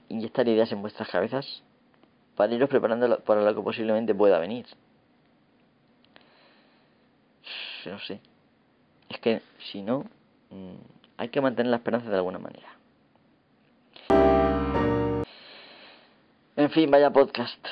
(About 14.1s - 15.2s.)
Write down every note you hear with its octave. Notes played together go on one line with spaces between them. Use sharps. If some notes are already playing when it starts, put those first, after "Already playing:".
Already playing: C#2 C#3 G3 A#3 D4 E4 G4
A#2 F#3 A#3 D4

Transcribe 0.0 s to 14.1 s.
inyectar ideas en vuestras cabezas para iros preparando para lo que posiblemente pueda venir. No sé. Es que si no, mm, hay que mantener la esperanza de alguna manera.